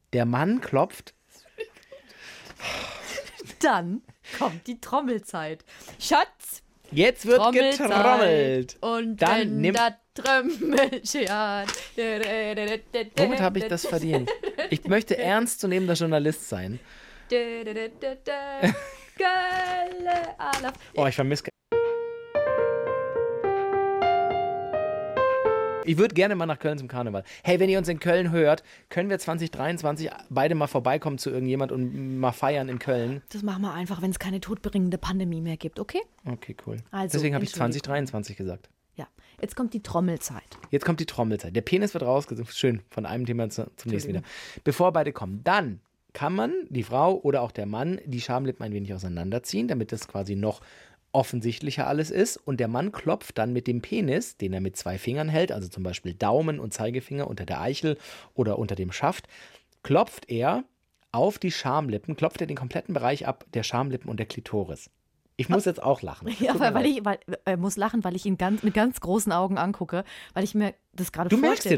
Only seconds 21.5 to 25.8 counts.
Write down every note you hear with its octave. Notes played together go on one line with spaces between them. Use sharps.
A#4
D5
C5
A#4
C5
A#4
G4
G4
F5
F5
D#5
C5
A4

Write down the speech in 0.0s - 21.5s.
Der Mann klopft Dann kommt die Trommelzeit. Schatz, Jetzt wird Trommelzeit. getrommelt. Und Dann nimmt-. Womit habe ich das verdient? Ich möchte ernstzunehmender Journalist sein. Geile Alaf. Oh, ich vermisse.